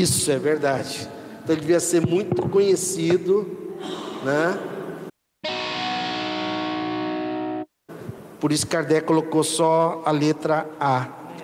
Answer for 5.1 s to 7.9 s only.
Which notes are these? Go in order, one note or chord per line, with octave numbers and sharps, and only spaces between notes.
D#4 F#4